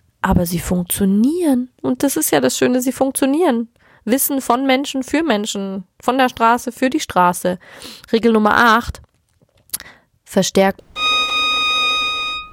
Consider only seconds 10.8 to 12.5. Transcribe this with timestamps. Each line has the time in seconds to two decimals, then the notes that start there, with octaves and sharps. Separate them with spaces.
10.98 D#6
11.33 D#6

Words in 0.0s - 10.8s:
aber sie funktionieren. Und das ist ja das Schöne, sie funktionieren. Wissen von Menschen für Menschen, von der Straße für die Straße. Regel Nummer 8. Verstärkt